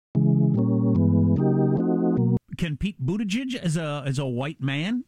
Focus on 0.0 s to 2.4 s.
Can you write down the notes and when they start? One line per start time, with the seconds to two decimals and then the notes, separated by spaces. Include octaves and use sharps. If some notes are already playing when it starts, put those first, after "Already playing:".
0.15 C#3 E3 G#3
0.54 A#2 G3 A#3 C#4
0.95 G2 E3 G#3 B3
1.36 C#3 F#3 A#3 D#4 G4
1.76 F3 A3 C4 D#4 F#4
2.17 B2 F#3 A#3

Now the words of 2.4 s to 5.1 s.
can Pete Buttigieg as a as a white man?